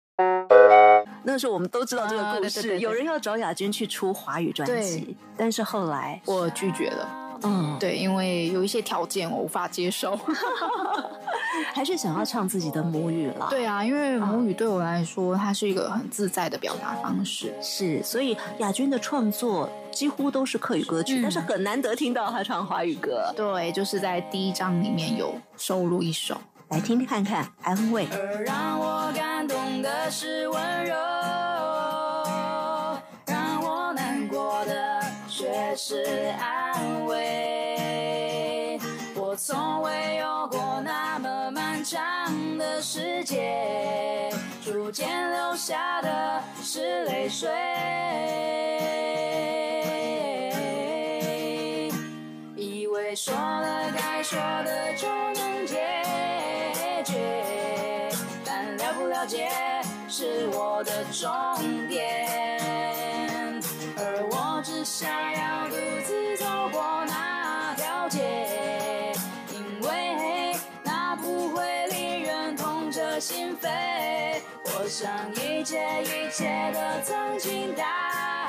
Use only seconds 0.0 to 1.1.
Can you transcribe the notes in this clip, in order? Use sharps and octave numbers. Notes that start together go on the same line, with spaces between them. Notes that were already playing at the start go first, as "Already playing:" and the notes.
F#3
G#2 B4
F#5